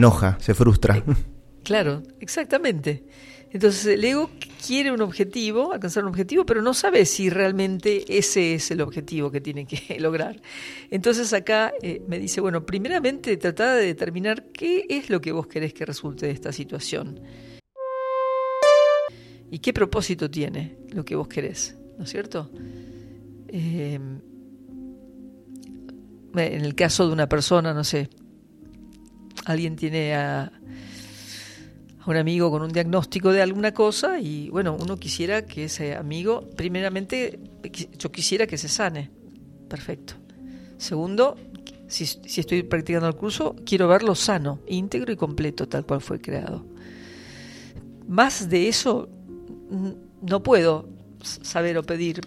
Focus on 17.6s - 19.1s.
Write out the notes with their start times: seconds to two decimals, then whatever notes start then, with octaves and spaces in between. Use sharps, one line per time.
17.78 C5
18.62 D5